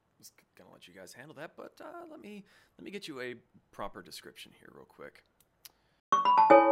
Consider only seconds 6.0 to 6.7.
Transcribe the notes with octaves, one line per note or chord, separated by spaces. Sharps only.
C#6
B5
A5
E4 A4 C#5 G#5